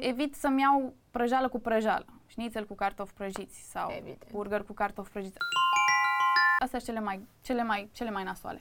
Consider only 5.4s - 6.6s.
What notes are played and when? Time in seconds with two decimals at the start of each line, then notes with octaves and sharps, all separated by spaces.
5.41 F6
5.52 F7
5.56 C6
5.73 G#5 D7
5.88 G#5 B6
6.04 F6
6.20 C6
6.36 F6 A6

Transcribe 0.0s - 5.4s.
Evit să-mi iau prăjală cu prăjală, șnițel cu cartofi prăjiți sau Evident. burger cu cartofi prăjiți.